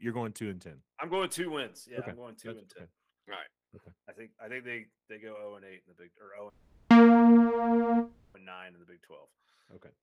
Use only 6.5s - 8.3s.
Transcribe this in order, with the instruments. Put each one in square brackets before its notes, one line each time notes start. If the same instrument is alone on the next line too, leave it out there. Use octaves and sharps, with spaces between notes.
[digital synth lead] A#3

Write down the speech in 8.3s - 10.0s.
and nine in the Big Twelve, Okay.